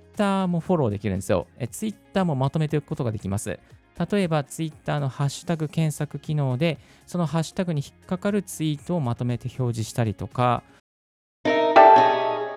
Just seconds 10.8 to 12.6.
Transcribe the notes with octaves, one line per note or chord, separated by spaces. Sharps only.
D#4 A#4 E5
G4 A4 D5 E5
C#4 D#4 G#4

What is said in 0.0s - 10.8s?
ターもフォローできるんですよ。えツイッターもまとめておくことができます。例えば、ツイッターのハッシュタグ検索機能で、そのハッシュタグに引っかかるツイートをまとめて表示したりとか、